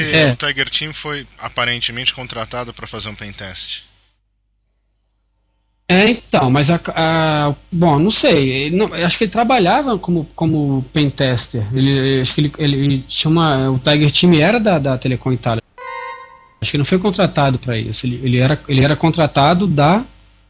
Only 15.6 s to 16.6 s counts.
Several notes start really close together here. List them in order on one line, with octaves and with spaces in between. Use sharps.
B4 C5 C6 A#5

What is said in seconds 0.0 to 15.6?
se É. o Tiger Team foi aparentemente contratado pra fazer um pentest? É, então, mas a, a- bom, não sei, ele não- eu acho que ele trabalhava como, como pentester. Ele, acho que ele, ele tinha uma, o Tiger Team era da, da Telecom Itália,